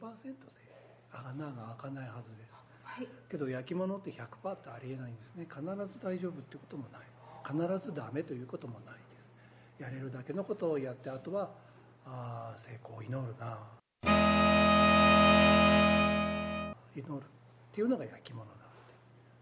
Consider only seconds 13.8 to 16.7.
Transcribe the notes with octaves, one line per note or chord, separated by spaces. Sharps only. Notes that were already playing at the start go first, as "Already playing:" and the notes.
E2 G#3 D#5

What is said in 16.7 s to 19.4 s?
祈るっていうのが焼き物な